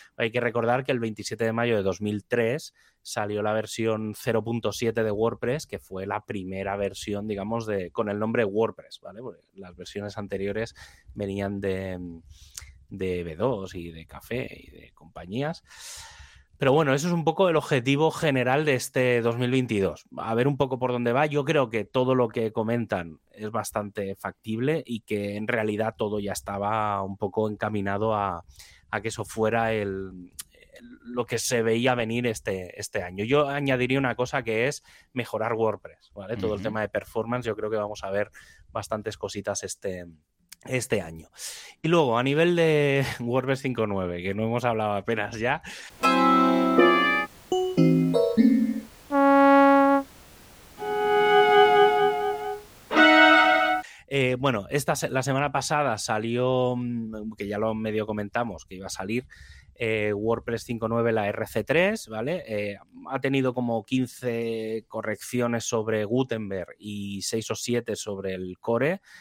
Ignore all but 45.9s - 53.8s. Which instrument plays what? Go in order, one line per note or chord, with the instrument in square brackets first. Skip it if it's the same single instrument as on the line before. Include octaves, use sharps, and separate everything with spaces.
[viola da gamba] F#3 C4 E4 [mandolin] C5 E5 G#5
[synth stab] B3 C#4 F4 [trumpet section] G#4 D5
[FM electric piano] F#4
E3 C4 D#4 F#4
A#4 B4 C#5 E5
A3 A#3 C4 C#4
[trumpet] C#4
[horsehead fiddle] G#4 F#5
[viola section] D#4 E5 F#5